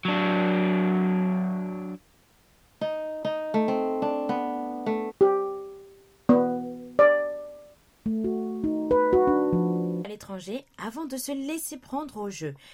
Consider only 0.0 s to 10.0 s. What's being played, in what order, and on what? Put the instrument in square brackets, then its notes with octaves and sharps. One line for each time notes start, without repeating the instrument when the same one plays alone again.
[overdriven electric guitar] F#3 D4
[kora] D#4
D#4
A3
C4
D4
B3
A3
[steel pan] G4
B3
D5
[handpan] A3
F#4
D#4
B4
F#4
D4
F3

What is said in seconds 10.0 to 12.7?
l'étranger avant de se laisser prendre au jeu.